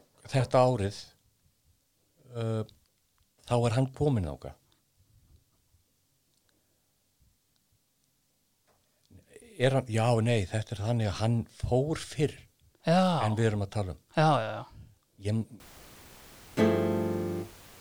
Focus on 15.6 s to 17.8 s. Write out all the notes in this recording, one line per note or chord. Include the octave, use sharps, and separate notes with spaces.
G2 F3 A3 E4 G#4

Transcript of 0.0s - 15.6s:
þetta árið uh, þá er hann komin áka er hann, já, nei, þetta er þannig að hann fór fyrr já. en við erum að tala um. Já, já, já. Ég,